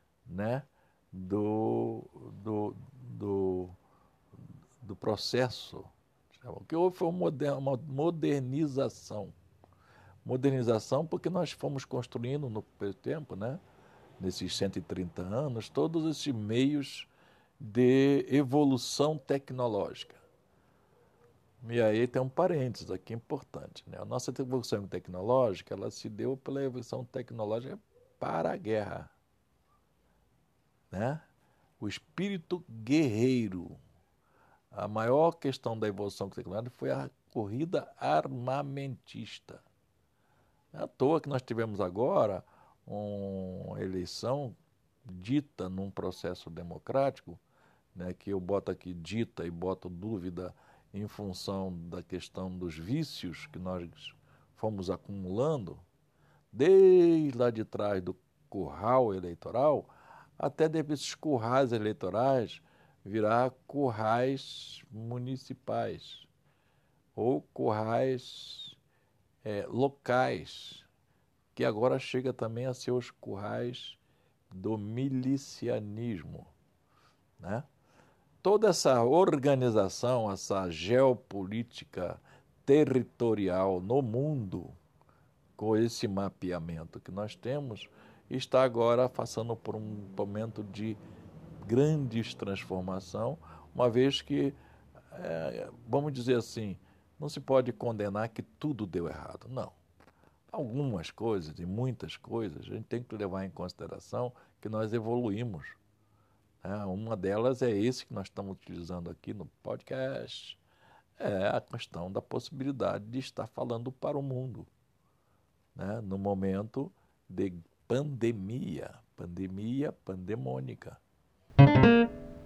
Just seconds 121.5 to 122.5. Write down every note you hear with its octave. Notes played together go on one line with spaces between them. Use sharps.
C#3
D4
C3
A#3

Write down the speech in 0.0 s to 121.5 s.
né, do, do, do, do processo. O que houve foi uma modernização modernização, porque nós fomos construindo no tempo, né, nesses 130 anos, todos esses meios de evolução tecnológica. E aí tem um parênteses aqui importante. Né? A nossa evolução tecnológica ela se deu pela evolução tecnológica para a guerra. Né? O espírito guerreiro. A maior questão da evolução tecnológica foi a corrida armamentista. É à toa que nós tivemos agora uma eleição dita num processo democrático, né, que eu boto aqui dita e boto dúvida em função da questão dos vícios que nós fomos acumulando, desde lá de trás do curral eleitoral, até desses currais eleitorais virar currais municipais ou currais é, locais, que agora chega também a ser os currais do milicianismo. Né? Toda essa organização, essa geopolítica territorial no mundo, com esse mapeamento que nós temos, está agora passando por um momento de grandes transformação, uma vez que, é, vamos dizer assim, não se pode condenar que tudo deu errado. Não. Algumas coisas e muitas coisas a gente tem que levar em consideração que nós evoluímos. É, uma delas é esse que nós estamos utilizando aqui no podcast, é a questão da possibilidade de estar falando para o mundo, né? no momento de pandemia, pandemia pandemônica,